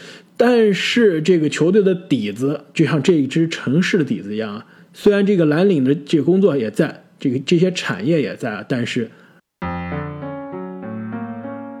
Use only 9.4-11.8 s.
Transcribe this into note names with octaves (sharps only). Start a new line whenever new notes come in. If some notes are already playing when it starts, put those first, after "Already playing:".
F2
D3
C#4
F#3
A2
A#3
C#4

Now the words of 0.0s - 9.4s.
但是这个球队的底子就像这一支城市的底子一样啊，虽然这个蓝领的这个工作也在，这个这些产业也在，但是